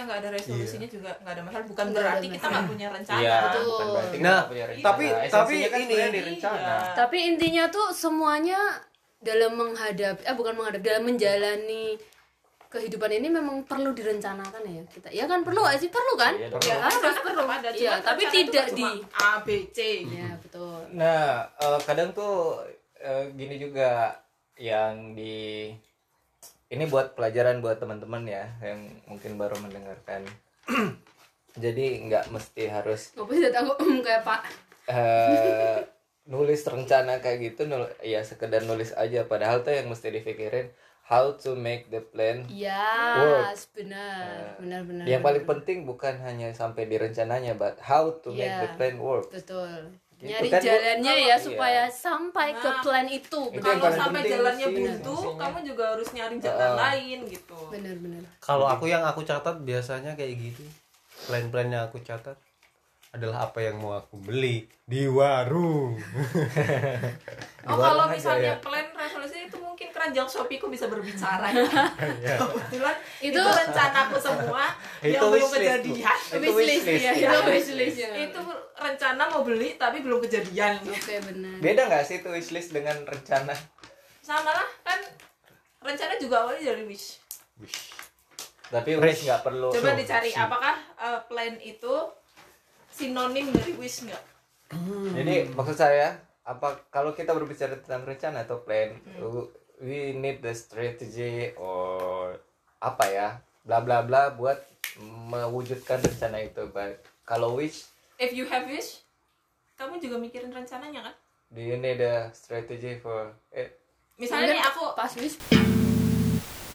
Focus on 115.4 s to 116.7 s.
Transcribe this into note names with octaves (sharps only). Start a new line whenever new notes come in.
E2 A#2 G3 A3